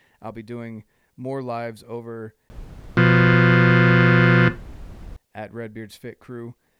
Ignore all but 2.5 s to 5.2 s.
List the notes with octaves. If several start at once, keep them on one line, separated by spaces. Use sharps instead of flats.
B2 F3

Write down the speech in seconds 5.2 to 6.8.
at Redbeard's Fit Crew